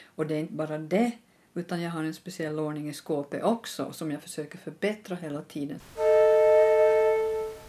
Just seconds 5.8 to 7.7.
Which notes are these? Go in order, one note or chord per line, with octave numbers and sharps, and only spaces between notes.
A4 D#5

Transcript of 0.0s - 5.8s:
Och det är inte bara det, utan jag har en speciell ordning i skåpet också som jag försöker förbättra hela tiden